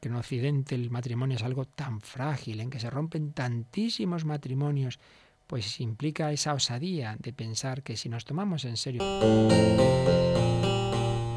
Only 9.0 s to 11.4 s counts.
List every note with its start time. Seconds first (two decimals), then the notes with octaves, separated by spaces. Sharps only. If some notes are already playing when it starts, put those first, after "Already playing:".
Already playing: G3
9.21 A2
9.50 F2 A#4
9.79 C3
10.06 F2
10.36 A#2
10.63 G3
10.93 A#2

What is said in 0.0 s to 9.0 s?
que en Occidente el matrimonio es algo tan frágil, en que se rompen tantísimos matrimonios, pues implica esa osadía de pensar que si nos tomamos en serio